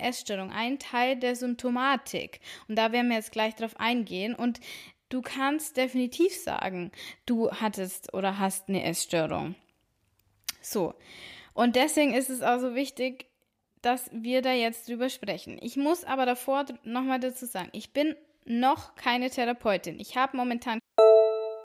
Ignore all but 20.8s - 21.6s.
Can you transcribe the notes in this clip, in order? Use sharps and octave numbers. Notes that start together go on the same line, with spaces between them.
A4 E5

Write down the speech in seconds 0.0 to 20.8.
Essstörung, ein Teil der Symptomatik. Und da werden wir jetzt gleich drauf eingehen. Und du kannst definitiv sagen, du hattest oder hast eine Essstörung. So. Und deswegen ist es auch so wichtig, dass wir da jetzt drüber sprechen. Ich muss aber davor nochmal dazu sagen, ich bin noch keine Therapeutin. Ich habe momentan